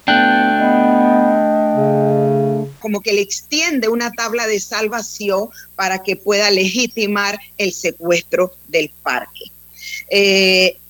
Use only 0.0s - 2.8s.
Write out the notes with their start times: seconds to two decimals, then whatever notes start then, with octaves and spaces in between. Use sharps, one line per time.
0.08 A3 B3 D4 G5 F#6 G6
0.58 B3 D#5
1.75 C#3